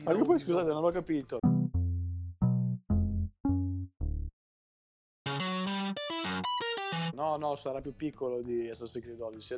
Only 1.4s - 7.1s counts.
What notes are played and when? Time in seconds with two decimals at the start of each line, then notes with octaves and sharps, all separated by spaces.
1.44 C3 E3 G3 B3
1.74 F2
2.42 B2 F#3
2.90 E1 F2 G#3
3.45 F#2 C#4
4.01 D1
5.26 C#3
5.40 F#3
5.67 G3
5.97 D5
6.10 E4
6.24 F#2
6.45 B5
6.61 A#4
6.78 G4
6.92 E3